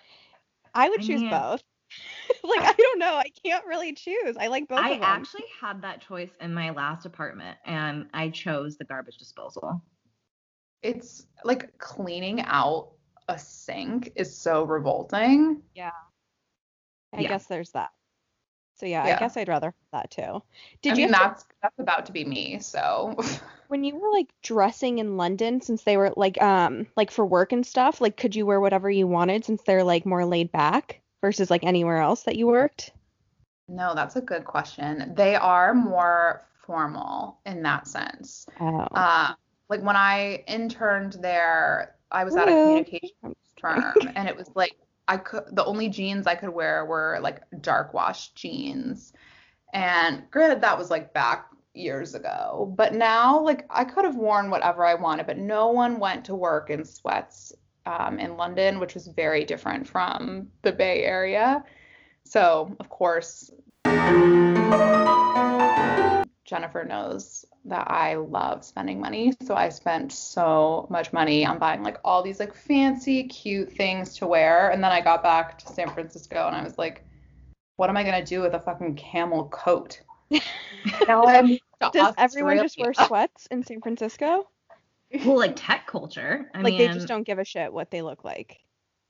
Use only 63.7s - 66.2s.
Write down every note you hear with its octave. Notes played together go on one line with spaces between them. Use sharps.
E2
F3
A3
D#5
D#6
B5
B3
A5
F#1
G4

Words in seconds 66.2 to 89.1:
Jennifer knows that I love spending money. So I spent so much money on buying like all these like fancy, cute things to wear. And then I got back to San Francisco and I was like, what am I gonna do with a fucking camel coat? now I'm to Does everyone just wear sweats in San Francisco? Well, like tech culture. I like mean, they just don't give a shit what they look like.